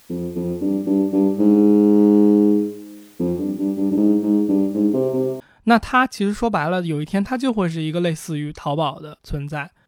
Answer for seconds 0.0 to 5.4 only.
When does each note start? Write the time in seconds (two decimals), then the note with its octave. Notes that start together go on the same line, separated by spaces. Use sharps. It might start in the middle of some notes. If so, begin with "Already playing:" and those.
0.10 F2
0.35 F2
0.61 G2
0.87 G2
1.12 G2
1.39 G#2
3.20 F2
3.39 G2
3.58 G2
3.77 G2
3.91 G2
3.96 G#2
4.22 G#2
4.49 G2
4.74 G#2
4.93 C3
5.13 C3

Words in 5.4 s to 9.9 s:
那它其实说白了，有一天它就会是一个类似于淘宝的存在。